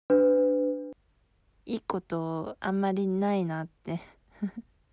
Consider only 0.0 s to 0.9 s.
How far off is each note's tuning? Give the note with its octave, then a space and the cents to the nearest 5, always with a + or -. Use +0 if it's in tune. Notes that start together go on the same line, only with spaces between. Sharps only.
D4 +0 B4 +30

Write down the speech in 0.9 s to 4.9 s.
いいことあんまりないなって。